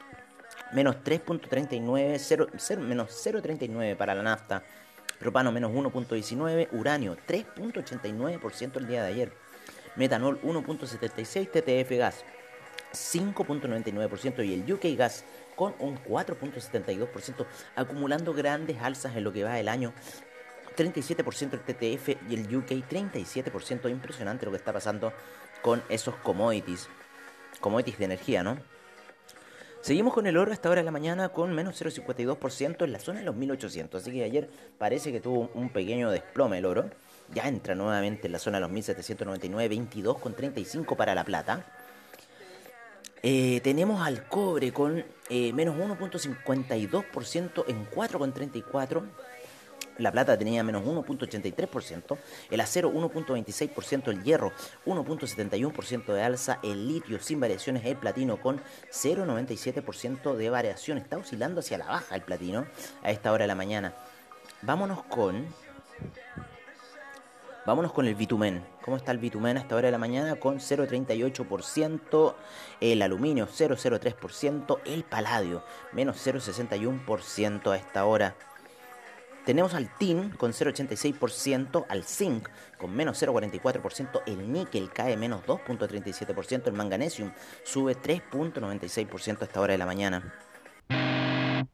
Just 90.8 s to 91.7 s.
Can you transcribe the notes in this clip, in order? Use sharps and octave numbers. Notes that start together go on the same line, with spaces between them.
C3 D#4